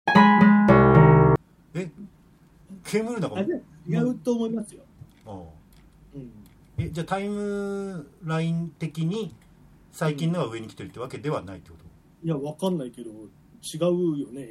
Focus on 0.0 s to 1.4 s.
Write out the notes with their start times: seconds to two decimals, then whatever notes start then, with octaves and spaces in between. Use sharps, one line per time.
0.07 G#5
0.15 G#3 B5
0.41 G#3
0.68 C2
0.95 D#3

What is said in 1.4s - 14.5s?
え？ケムールなんかあじゃあ違うと思いますよ、うん。うん、えじゃあタイムライン的に最近のが上に来てるってわけではないってこと、いやわかんないけど違うよね。